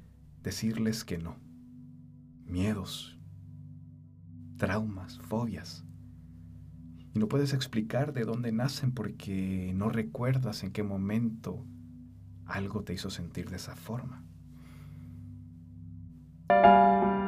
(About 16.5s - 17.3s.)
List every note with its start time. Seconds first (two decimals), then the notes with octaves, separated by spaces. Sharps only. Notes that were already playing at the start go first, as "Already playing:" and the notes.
Already playing: G3 D5 F5
16.63 G3 F5 G#5
17.02 G3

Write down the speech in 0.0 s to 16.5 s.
decirles que no. Miedos, traumas, fobias. Y no puedes explicar de dónde nacen porque no recuerdas en qué momento algo te hizo sentir de esa forma.